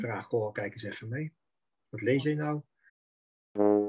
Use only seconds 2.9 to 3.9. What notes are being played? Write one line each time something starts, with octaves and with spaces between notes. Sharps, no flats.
G#2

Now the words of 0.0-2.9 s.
vraag gewoon, kijk eens even mee. Wat lees jij nou?